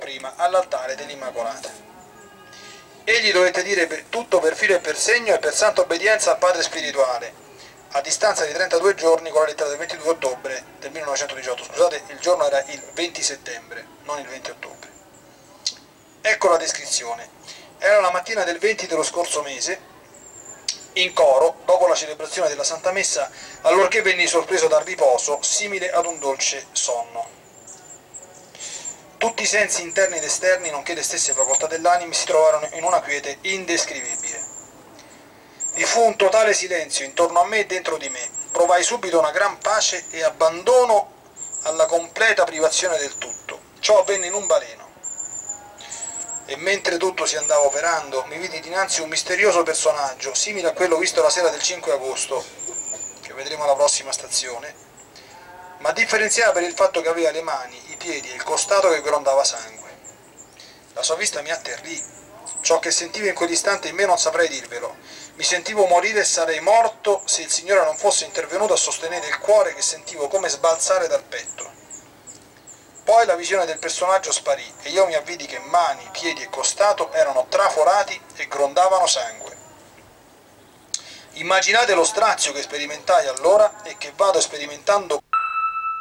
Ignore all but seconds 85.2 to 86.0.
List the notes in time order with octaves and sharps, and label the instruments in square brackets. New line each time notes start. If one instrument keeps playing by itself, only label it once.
[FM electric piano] E6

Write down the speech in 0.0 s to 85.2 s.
prima all'altare dell'Immacolata. Egli dovette dire tutto per filo e per segno e per santa obbedienza al Padre spirituale, a distanza di 32 giorni con la lettera del 22 ottobre del 1918. Scusate, il giorno era il 20 settembre, non il 20 ottobre. Ecco la descrizione. Era la mattina del 20 dello scorso mese, in coro, dopo la celebrazione della Santa Messa, allorché venni sorpreso dal riposo, simile ad un dolce sonno. Tutti i sensi interni ed esterni, nonché le stesse facoltà dell'anima, si trovarono in una quiete indescrivibile. Vi fu un totale silenzio intorno a me e dentro di me. Provai subito una gran pace e abbandono alla completa privazione del tutto. Ciò avvenne in un baleno. E mentre tutto si andava operando, mi vidi dinanzi un misterioso personaggio, simile a quello visto la sera del 5 agosto, che vedremo alla prossima stazione, ma differenziava per il fatto che aveva le mani, i piedi e il costato che grondava sangue. La sua vista mi atterrì. Ciò che sentivo in quell'istante in me non saprei dirvelo. Mi sentivo morire e sarei morto se il Signore non fosse intervenuto a sostenere il cuore che sentivo come sbalzare dal petto. Poi la visione del personaggio sparì e io mi avvidi che mani, piedi e costato erano traforati e grondavano sangue. Immaginate lo strazio che sperimentai allora e che vado sperimentando